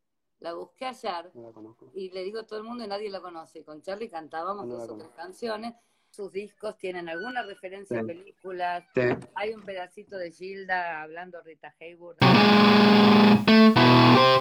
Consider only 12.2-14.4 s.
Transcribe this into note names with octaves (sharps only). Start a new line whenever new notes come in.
C3 F#3
A#2 G#3
A3
B2 E4
G4 C5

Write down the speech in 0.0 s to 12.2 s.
la busqué ayer, No la y le digo a todo el mundo y nadie la conoce. Con Charlie cantábamos No dos o tres canciones. Sus discos tienen alguna referencia a películas. Sí, Hay un pedacito de Gilda hablando Rita Hayworth.